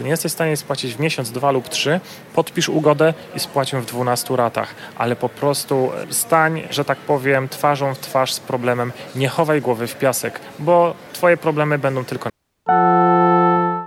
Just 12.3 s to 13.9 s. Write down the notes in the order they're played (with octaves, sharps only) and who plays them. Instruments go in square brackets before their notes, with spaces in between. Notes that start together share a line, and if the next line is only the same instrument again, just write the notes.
[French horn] F3 [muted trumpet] A4 [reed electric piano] F#5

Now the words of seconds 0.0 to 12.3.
nie jesteś w stanie spłacić w miesiąc, dwa lub trzy, podpisz ugodę i spłać ją w 12 ratach, ale po prostu stań, że tak powiem, twarzą w twarz z problemem, nie chowaj głowy w piasek, bo Twoje problemy będą tylko